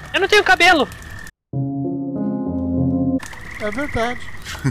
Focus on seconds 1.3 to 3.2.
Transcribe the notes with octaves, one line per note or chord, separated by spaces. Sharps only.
C#3
F3
C4
G#3
F2
C#3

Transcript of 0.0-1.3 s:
Eu não tenho cabelo.